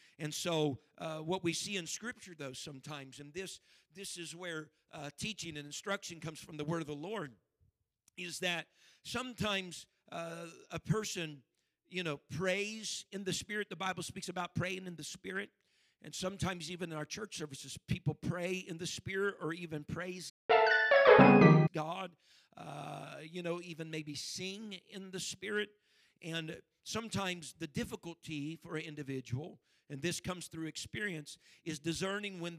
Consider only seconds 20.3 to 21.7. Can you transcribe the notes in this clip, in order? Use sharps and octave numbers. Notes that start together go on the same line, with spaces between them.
A4 A#4 E5 F5 A5
F#6 A6
C#5 E5 G#6
G#4 A4 B4 D#5 C#6
C#3 G3 B3 C4 G#4 D#7
D#3 F3 G4 B6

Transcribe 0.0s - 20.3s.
And so, uh, what we see in Scripture, though, sometimes, and this this is where uh, teaching and instruction comes from the Word of the Lord, is that sometimes uh, a person, you know, prays in the Spirit. The Bible speaks about praying in the Spirit. And sometimes, even in our church services, people pray in the Spirit or even praise